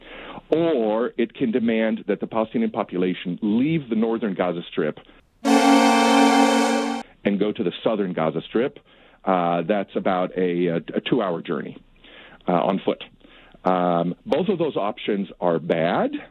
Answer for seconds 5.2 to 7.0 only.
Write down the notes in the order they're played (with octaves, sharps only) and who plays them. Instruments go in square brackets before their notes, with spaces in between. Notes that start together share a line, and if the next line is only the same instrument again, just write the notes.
[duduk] A#3 [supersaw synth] C#4 F#5 [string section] A4 C5 G5